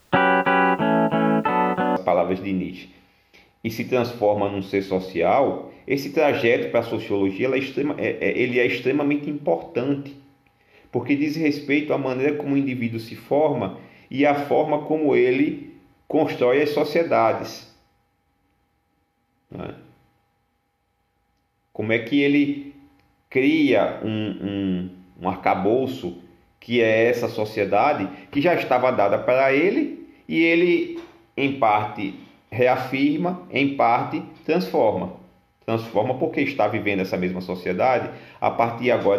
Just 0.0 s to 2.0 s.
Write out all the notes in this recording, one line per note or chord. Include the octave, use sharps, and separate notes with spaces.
F#3 C#4 G4 B4
F#3 C#4 G4 B4
E3 A3 C#4
E3 A3 C#4
F#3 B3 D4 A4
F#3 B3 D4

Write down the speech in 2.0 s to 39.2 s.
palavras de Nietzsche, e se transforma num ser social, esse trajeto para a sociologia é extrema, é, é, ele é extremamente importante, porque diz respeito à maneira como o indivíduo se forma e à forma como ele constrói as sociedades. Né? como é que ele cria um, um, um arcabouço que é essa sociedade que já estava dada para ele e ele, em parte, reafirma, em parte, transforma. Transforma porque está vivendo essa mesma sociedade a partir agora